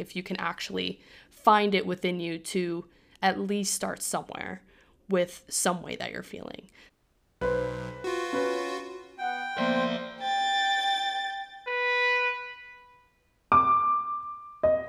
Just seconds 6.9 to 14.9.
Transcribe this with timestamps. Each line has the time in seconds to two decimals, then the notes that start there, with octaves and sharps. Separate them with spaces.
7.41 B1 B4 C5
8.04 F4 F#4
8.33 C#4 B4
9.18 B3 F#5 G5
9.58 F3 A#3 B3 C5 D5 E5
10.20 G5 A6
11.67 B4
13.52 D6
14.63 D#5